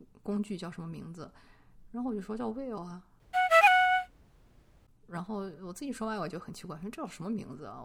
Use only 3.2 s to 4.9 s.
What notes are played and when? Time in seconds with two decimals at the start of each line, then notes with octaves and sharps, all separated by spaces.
3.34 F#5
3.50 E5
3.62 G#5
3.67 F#5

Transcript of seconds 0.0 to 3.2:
工具叫什么名字？然后我就说叫 Will 啊。